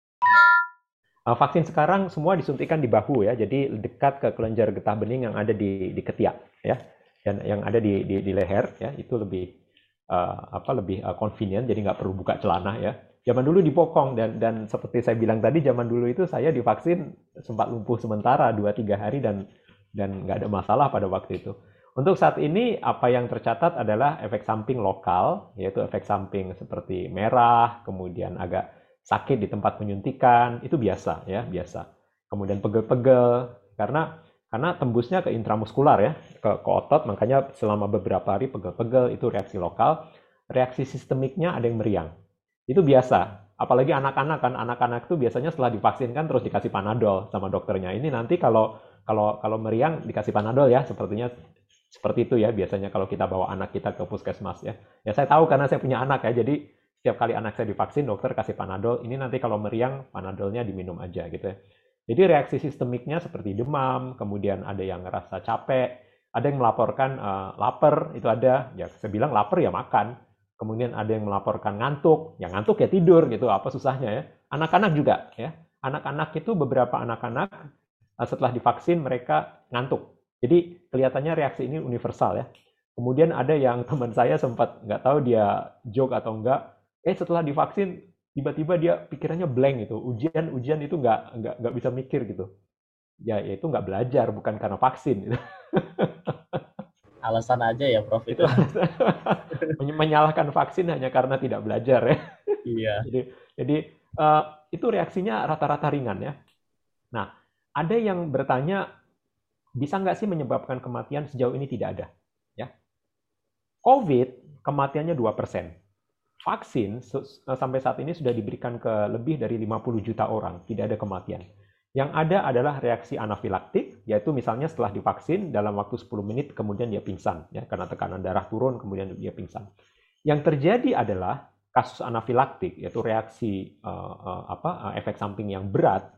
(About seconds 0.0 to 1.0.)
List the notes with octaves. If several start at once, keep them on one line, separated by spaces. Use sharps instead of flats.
B5 F6 A6 A#6